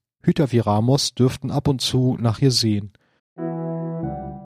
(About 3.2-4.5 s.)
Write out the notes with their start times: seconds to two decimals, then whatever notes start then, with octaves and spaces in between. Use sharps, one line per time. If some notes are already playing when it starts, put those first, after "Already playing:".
3.38 E3 B3 E4 F#4
4.03 C#2 G3 F#5